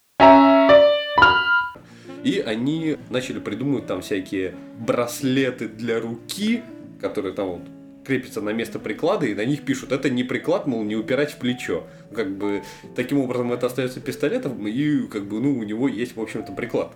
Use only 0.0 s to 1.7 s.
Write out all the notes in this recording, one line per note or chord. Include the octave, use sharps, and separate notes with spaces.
C#4 E5 A#5
D5
B5 F6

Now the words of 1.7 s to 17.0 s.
Uh-huh. И они начали придумывать там всякие браслеты для руки, которые там вот крепятся на место приклада, и на них пишут, это не приклад, мол, не упирать в плечо. Как бы, таким образом это остается пистолетом, и как бы, ну, у него есть, в общем-то, приклад,